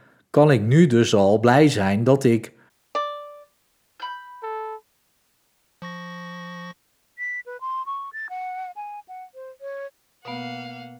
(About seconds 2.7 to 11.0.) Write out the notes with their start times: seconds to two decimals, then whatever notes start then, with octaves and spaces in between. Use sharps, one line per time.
2.95 D5
4.00 B5 G6
4.43 A4
5.82 F3 C#6 A#6
7.18 B6
7.46 B4
7.61 C6
7.86 C#6
8.13 A6
8.30 F#5
8.76 G#5
9.08 F#5
9.34 C5
9.61 C#5
10.25 B2 A#3 B3 F5 F#5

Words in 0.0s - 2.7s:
kan ik nu dus al blij zijn dat ik